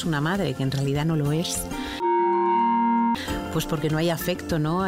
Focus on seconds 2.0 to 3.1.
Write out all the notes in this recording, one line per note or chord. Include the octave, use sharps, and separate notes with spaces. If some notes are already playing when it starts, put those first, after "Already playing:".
Already playing: F4 A#5
G3
C6
A#3 A#5
C6
A#3
A#3 A#5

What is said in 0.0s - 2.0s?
una madre, que en realidad no lo es